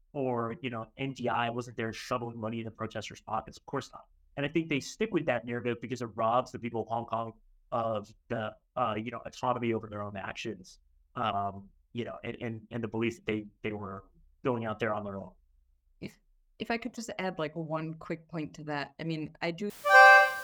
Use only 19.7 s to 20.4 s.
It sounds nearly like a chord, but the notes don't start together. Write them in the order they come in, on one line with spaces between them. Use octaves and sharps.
D5 G5 C5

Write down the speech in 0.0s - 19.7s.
or you know NDI wasn't there shoveling money in the protesters' pockets. Of course not. And I think they stick with that narrative because it robs the people of Hong Kong of the uh, you know autonomy over their own actions. Um, you know, and, and and the belief that they they were going out there on their own. If if I could just add like one quick point to that, I mean, I do